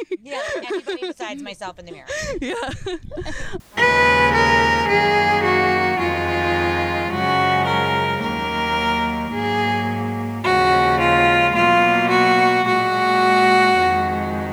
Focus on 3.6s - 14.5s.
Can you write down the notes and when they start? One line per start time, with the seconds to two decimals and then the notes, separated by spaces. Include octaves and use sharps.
3.77 D#2 C#3 F3 G#3 B4
4.33 A#4
4.88 F#2 D#3 A#3 G#4
5.44 F#4
5.99 F2 D#3 G#3 F4
7.10 F#2 C#3 F3 G#3 F#4
7.66 A#4
8.21 D#2 D#3 F#3 A#3 A#4
9.32 G#2 F#3 A#3 G#4
10.43 D#2 C#3 F3 G#3 F#4
11.00 F4
11.55 B2 F#3 A#3 F4
12.10 F#4
12.65 A#2 G#3 F#4
13.77 F2 D#3 G#3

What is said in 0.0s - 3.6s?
Yeah, anybody besides myself in the mirror. Yeah.